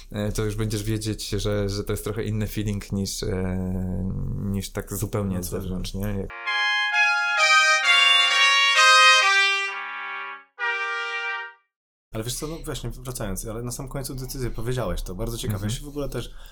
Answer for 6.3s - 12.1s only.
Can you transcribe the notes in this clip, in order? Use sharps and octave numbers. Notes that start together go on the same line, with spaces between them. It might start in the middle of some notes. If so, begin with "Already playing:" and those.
Already playing: A#3 C#4 F4
G#5 C6
F5 G#5
D#5 G5
C4 G4 C#5 F5
A#4 C#5
C5 D#5
G4
G3 C#4 G4
G4 A#4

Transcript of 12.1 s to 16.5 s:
Ale wiesz co, no właśnie, wracając, ale na sam końcu decyzję powiedziałeś to, bardzo ciekawe. Mhm. Ja się w ogóle też,